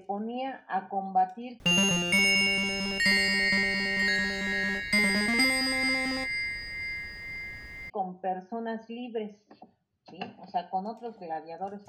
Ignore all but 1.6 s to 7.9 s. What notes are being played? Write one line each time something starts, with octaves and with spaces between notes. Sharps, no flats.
F3 F7
G3
F3
G3 C#7
A#6
G3 C7
G3
A#6
G#6
A#6
G#3 C7
G3
G#3
A#3
C4 C7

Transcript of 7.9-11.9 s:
con personas libres, ¿sí? O sea, con otros gladiadores